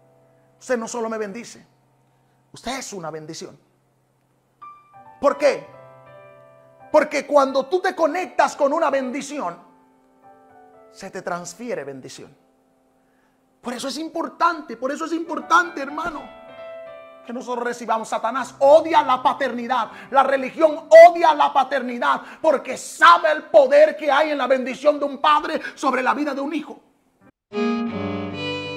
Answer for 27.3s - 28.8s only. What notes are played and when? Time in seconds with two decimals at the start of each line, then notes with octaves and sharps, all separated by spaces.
27.53 G#3 A#3 G#4
27.90 G2 F#3 G#3
28.35 D3 B4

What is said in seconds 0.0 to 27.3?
usted no solo me bendice, Usted es una bendición. ¿Por qué? Porque cuando tú te conectas con una bendición, se te transfiere bendición. Por eso es importante, por eso es importante, hermano, que nosotros recibamos. Satanás odia la paternidad. La religión odia la paternidad porque sabe el poder que hay en la bendición de un padre sobre la vida de un hijo.